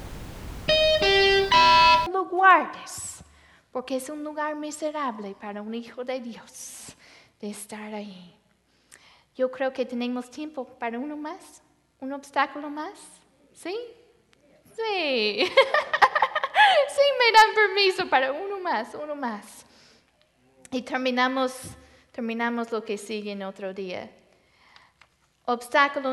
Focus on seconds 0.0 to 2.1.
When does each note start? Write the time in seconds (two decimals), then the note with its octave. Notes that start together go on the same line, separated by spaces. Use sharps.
0.69 D#5
1.02 G4
1.52 D#5 B5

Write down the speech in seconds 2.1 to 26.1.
lo guardes, porque es un lugar miserable para un hijo de Dios de estar ahí. Yo creo que tenemos tiempo para uno más, un obstáculo más. ¿Sí? Sí. sí, me dan permiso para uno más, uno más. Y terminamos, terminamos lo que sigue en otro día. Obstáculo